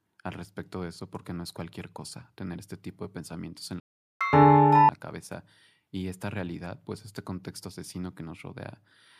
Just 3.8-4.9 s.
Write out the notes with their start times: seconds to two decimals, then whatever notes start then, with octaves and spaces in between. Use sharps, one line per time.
4.21 C#6 E6 C7
4.33 D3 G#4 G#5 A5
4.73 A5 B5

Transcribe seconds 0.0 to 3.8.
al respecto de eso porque no es cualquier cosa tener este tipo de pensamientos en